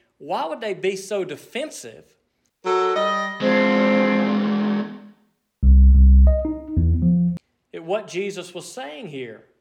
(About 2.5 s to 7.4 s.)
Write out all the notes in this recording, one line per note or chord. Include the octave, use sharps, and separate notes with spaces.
F#3 A4 A#4
G3 D#5
E2 F3 G#3 C4
C2
C2
D#5
D#4
E2
F3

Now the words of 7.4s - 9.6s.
at what Jesus was saying here?